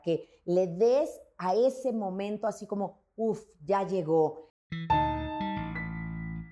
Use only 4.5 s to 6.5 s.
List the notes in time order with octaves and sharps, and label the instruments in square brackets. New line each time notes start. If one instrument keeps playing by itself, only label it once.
[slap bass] E3
[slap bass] D2 A#2 D3 [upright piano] D#4 A5
[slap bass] G3
A1
[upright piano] B6